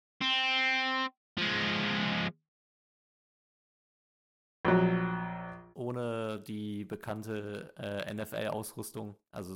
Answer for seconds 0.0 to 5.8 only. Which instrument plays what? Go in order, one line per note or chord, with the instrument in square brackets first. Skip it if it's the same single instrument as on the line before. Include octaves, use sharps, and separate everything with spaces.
[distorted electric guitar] C4
F3 G#3
[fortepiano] A#1 F#3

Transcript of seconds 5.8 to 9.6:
ohne die bekannte äh, NFL-Ausrüstung. Also